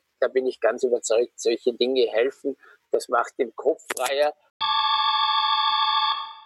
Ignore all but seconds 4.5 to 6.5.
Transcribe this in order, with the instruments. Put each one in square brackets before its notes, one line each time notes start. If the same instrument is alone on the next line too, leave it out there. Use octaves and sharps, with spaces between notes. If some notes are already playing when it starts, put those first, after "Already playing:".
[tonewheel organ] A5 C#6 D6 G#6